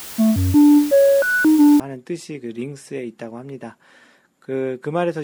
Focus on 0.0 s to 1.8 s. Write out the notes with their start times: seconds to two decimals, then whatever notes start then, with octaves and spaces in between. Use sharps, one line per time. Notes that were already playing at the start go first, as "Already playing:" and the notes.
0.18 A3
0.36 F#2
0.54 D4
0.91 C#5
1.22 F#6
1.45 D#4
1.58 D4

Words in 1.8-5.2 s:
하는 뜻이 그 링스에 있다고 합니다. 그, 그 말에서